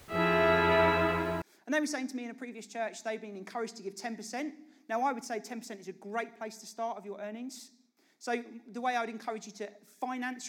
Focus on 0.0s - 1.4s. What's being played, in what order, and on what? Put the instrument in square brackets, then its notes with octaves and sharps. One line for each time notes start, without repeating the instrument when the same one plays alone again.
[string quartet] F2 F3 E4 [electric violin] G#4 E5